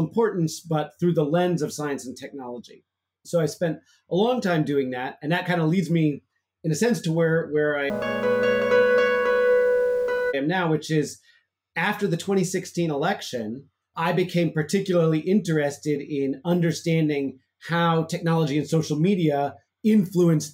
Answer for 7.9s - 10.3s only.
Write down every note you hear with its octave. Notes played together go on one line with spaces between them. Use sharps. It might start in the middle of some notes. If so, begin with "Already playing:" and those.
Already playing: A#2 G#3 B4
C#5
B4
C#5
C#5
B4
C#5
B4
B4